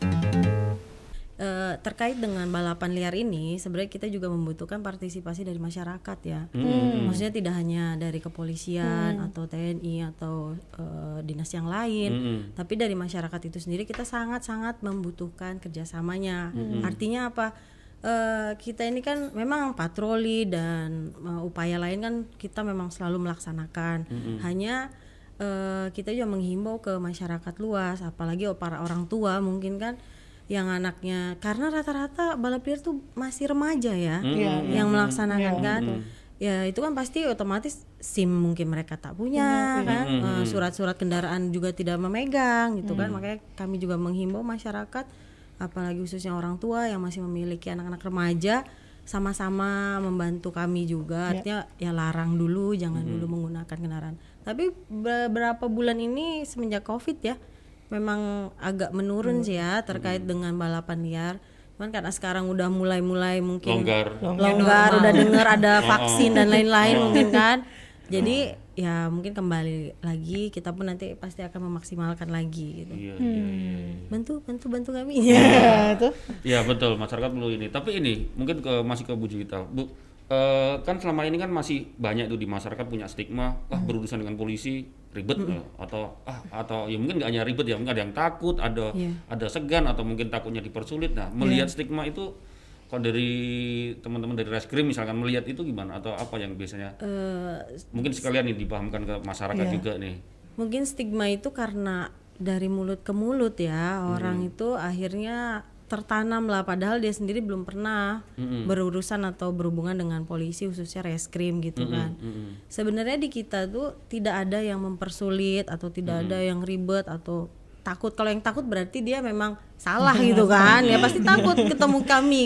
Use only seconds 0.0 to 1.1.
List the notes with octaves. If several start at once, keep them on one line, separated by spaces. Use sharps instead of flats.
F#2
E3
G#2
F2
G#2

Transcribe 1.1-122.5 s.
eh, terkait dengan balapan liar ini sebenarnya kita juga membutuhkan partisipasi dari masyarakat ya. Maksudnya tidak hanya dari kepolisian atau TNI atau eh, dinas yang lain, tapi dari masyarakat itu sendiri kita sangat-sangat membutuhkan kerjasamanya. Artinya apa? Eh, kita ini kan memang patroli dan eh, upaya lain kan kita memang selalu melaksanakan. Hanya eh, kita juga menghimbau ke masyarakat luas, apalagi para orang tua mungkin kan yang anaknya. Karena rata-rata balap liar tuh masih remaja ya yang melaksanakan kan. Ya itu kan pasti otomatis SIM mungkin mereka tak punya kan, Eh, surat-surat kendaraan juga tidak memegang gitu kan. Makanya kami juga menghimbau masyarakat apalagi khususnya orang tua yang masih memiliki anak-anak remaja sama-sama membantu kami juga. Artinya ya larang dulu jangan dulu menggunakan kendaraan. Tapi beberapa bulan ini semenjak covid ya memang agak menurun sih ya terkait dengan balapan liar. Cuman karena sekarang udah mulai-mulai mungkin Longgar. longgar. udah dengar ada vaksin dan lain-lain mungkin kan. Jadi ya mungkin kembali lagi kita pun nanti pasti akan memaksimalkan lagi gitu. Iya, iya, iya. bantu bantu bantu kami. Ya tuh Iya betul. Masyarakat perlu ini. Tapi ini mungkin ke masih ke Bu Juwita. Bu eh, kan selama ini kan masih banyak tuh di masyarakat punya stigma ah berurusan dengan polisi ribet eh, atau ah atau ya mungkin nggak hanya ribet ya mungkin ada yang takut ada Iya. ada segan atau mungkin takutnya dipersulit. Nah melihat stigma itu kalau dari teman-teman dari reskrim misalkan melihat itu gimana atau apa yang biasanya Eh, mungkin sekalian nih dipahamkan ke masyarakat Iya. juga nih. mungkin stigma itu karena dari mulut ke mulut ya Hmm. orang itu akhirnya tertanam lah padahal dia sendiri belum pernah berurusan atau berhubungan dengan polisi khususnya reskrim gitu kan. sebenarnya di kita tuh tidak ada yang mempersulit atau tidak ada yang ribet atau takut kalau yang takut berarti dia memang salah gitu kan ya pasti takut ketemu kami